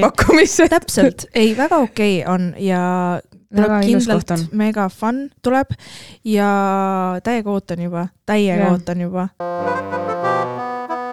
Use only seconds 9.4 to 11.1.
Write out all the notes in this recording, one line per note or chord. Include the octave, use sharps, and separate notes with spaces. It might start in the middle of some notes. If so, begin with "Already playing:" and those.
Already playing: F3
G2
B4
C5
F3 B4
A4
B2 G4
B3
B3 E4